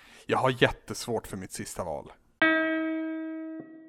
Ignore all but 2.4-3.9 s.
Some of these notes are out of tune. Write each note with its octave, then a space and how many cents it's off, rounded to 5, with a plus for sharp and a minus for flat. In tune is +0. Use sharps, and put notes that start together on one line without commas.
D#4 +45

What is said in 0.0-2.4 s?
Jag har jättesvårt för mitt sista val.